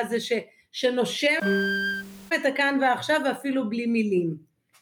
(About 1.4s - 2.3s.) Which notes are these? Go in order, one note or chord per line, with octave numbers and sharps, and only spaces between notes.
G3 G4 G6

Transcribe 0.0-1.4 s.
הזה ש, שנושם